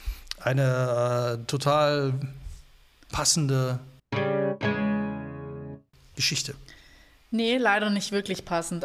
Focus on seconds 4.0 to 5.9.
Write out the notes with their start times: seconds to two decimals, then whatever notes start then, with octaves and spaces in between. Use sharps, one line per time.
4.12 C#3 G3
4.61 E2 C#3 G#3